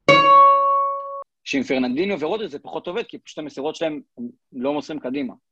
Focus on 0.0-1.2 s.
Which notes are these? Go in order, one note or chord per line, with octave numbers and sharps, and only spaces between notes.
C#5